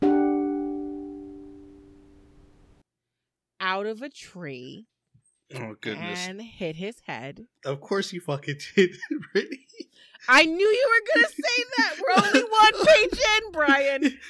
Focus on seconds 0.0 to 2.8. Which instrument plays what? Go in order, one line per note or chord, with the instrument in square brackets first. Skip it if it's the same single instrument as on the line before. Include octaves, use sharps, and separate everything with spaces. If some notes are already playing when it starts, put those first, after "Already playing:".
[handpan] D4 G4 F#5